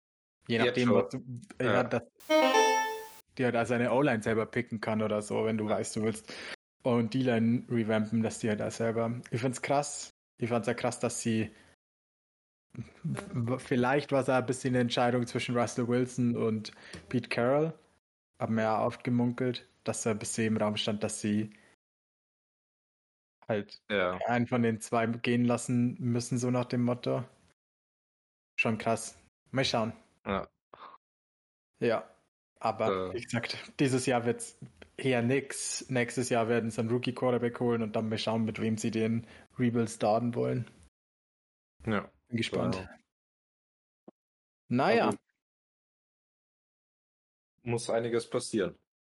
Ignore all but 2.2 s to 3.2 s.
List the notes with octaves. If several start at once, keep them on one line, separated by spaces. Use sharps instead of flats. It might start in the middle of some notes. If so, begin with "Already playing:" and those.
D#4
C4
A4